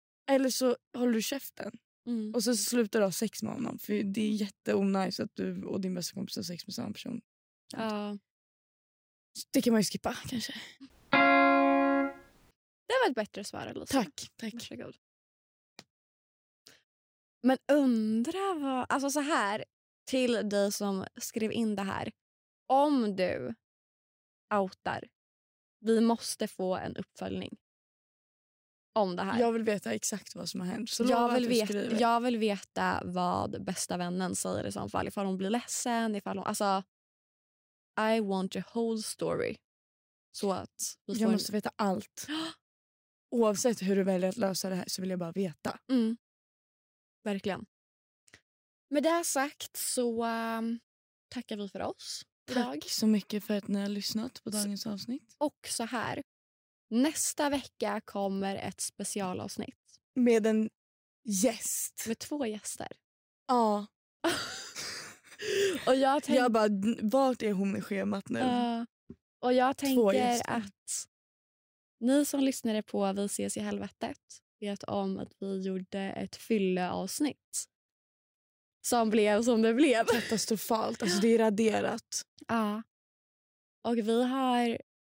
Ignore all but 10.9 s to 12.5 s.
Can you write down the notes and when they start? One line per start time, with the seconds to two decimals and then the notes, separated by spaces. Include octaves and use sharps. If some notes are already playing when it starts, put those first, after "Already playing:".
11.13 C#4 F4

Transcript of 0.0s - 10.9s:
Eller så håller du käften. Mm. Och så slutar du ha sex med honom. För det är jätteonajs att du och din bästa kompis har sex med samma person. Ja. Det kan man ju skippa kanske.